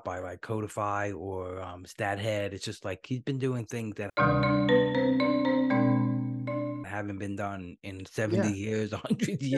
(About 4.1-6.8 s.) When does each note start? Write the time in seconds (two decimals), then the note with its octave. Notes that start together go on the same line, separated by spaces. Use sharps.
4.17 D2 C3 D#3 G3 D4 D5
4.43 D4 D5
4.69 B3 B4
4.95 C4 C5
5.20 D4 D5
5.45 C4 C5
5.70 B2 G#3 C4 D4 D5
6.47 D4 D5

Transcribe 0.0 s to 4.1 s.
by like Codify or um, Stathead, it's just like he's been doing things that